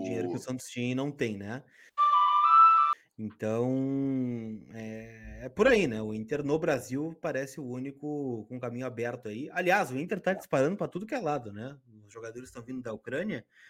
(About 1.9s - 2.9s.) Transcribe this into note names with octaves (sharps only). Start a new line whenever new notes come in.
D6
B5
D6
E6
E6
D6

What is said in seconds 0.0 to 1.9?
o dinheiro que o Santos tinha e não tem, né?